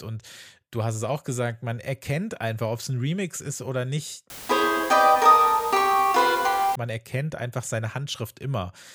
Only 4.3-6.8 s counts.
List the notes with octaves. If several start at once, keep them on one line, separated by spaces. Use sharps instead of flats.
E4 G#4 C5 C#5
B4 D5 D#5 G5
A#4 A5 D#6
G4 C#6
F4 B4 C5
G4 C6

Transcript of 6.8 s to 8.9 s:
man erkennt einfach seine Handschrift immer.